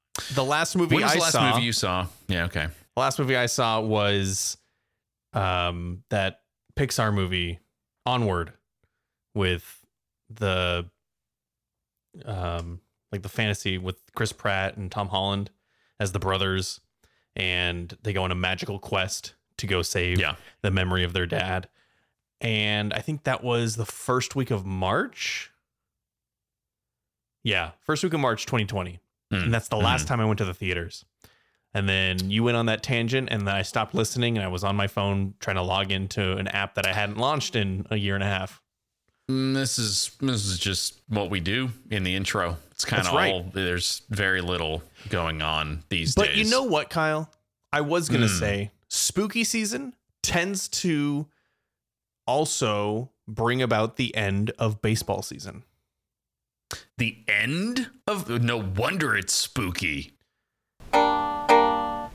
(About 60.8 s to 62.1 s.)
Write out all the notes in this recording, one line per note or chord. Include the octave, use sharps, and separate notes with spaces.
G3 A#3 D4
G3 A#3 D4